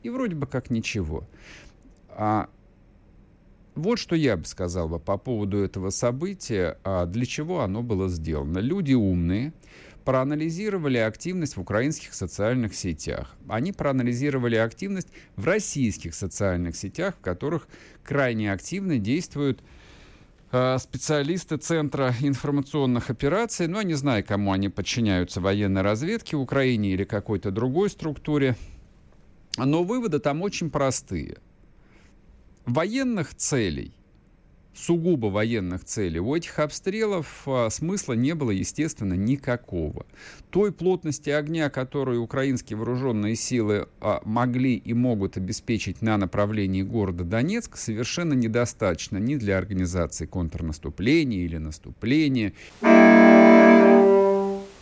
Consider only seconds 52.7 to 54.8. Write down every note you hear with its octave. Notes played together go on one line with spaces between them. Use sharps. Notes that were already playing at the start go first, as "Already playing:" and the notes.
D3 G3 A#3 D#4 E4 G4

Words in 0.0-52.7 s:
И вроде бы как ничего. А вот что я бы сказал бы по поводу этого события, а для чего оно было сделано. Люди умные проанализировали активность в украинских социальных сетях. Они проанализировали активность в российских социальных сетях, в которых крайне активно действуют специалисты Центра информационных операций, ну, я не знаю, кому они подчиняются, военной разведке Украине или какой-то другой структуре, но выводы там очень простые. Военных целей сугубо военных целей. У этих обстрелов а, смысла не было, естественно, никакого. Той плотности огня, которую украинские вооруженные силы а, могли и могут обеспечить на направлении города Донецк, совершенно недостаточно ни для организации контрнаступления или наступления,